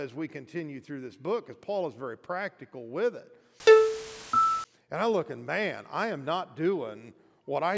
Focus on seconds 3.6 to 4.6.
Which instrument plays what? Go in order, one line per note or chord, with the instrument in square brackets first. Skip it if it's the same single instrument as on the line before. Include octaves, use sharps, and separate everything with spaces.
[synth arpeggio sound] A4
[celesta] E6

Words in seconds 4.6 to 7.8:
And I look and man, I am not doing what I